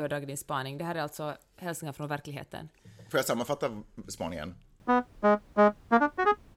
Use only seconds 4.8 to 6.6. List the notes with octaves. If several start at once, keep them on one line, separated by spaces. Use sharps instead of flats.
B3
G#3
G#3
A#3
D4
F#4
G#4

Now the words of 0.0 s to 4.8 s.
du har dragit din spaning? Det här är alltså hälsningar från verkligheten. Får jag sammanfatta spaningen?